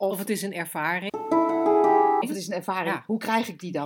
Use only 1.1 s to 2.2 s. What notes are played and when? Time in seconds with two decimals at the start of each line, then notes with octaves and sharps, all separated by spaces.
1.14 A4
1.31 E4
1.49 F#5
1.66 G#4
1.84 G4